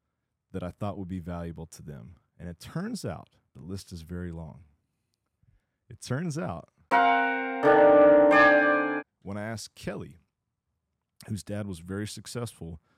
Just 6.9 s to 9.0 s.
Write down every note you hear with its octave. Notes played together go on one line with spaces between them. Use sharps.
C4 A#4 F5 F#5
D3 D#3 D4
C5 D5 G#5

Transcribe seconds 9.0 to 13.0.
when I asked Kelly, whose dad was very successful,